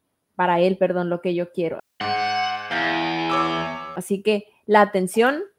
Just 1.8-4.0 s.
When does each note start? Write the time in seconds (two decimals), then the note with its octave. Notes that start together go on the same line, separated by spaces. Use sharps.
2.01 G#2 F#5
2.71 E2 F5 G6
3.30 C#5 D6 E6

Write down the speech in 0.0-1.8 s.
Para él, perdón, lo que yo quiero.